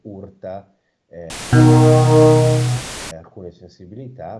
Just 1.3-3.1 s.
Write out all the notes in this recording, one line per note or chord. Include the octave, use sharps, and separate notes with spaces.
B2 D#3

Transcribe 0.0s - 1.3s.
urta eh,